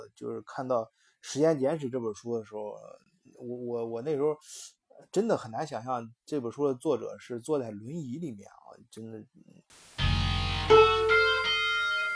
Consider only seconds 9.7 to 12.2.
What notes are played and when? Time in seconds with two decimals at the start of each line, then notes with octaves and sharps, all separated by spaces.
9.99 F1 D2 D#3 G#4
10.70 F#4 A4
11.10 C5 F6 C7
11.45 D#5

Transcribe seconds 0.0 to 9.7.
就是看到《时间简史》这本书的时候，我我我那时候真的很难想象这本书的作者是坐在轮椅里面啊，真的，